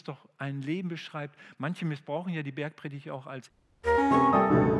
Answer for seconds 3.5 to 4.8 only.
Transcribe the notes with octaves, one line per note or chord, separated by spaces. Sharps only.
D#2 A#4
C#4
C3 C4 B4 C#6
G3 A3 A4 D5 G5 G#5 D#6
C#2 G2 B2 D3 E3 A3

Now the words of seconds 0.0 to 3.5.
doch ein Leben beschreibt, manche missbrauchen ja die Bergpredigt auch als